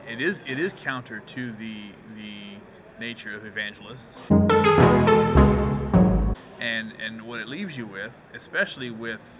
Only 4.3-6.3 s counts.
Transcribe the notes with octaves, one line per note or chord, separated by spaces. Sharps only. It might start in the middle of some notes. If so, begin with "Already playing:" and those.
Already playing: F#2 D#3 G#3
A4
G#4
E2 B2 G#3
A4
C#2 B2 G#3
G#1 G#2 F#3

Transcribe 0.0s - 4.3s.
It is. It is counter to the the nature of evangelists,